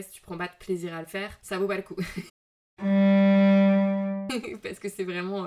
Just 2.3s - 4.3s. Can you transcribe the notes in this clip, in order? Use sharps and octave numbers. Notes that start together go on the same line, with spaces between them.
G3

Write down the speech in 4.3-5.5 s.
parce que c'est vraiment.